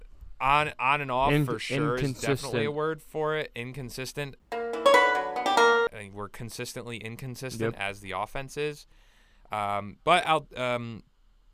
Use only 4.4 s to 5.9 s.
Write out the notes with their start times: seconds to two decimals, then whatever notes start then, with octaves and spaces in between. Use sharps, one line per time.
4.52 A#3
4.73 E3
4.86 C#5
4.94 D3 B4
5.15 F#3
5.36 B3
5.46 G4
5.57 A#3 A#4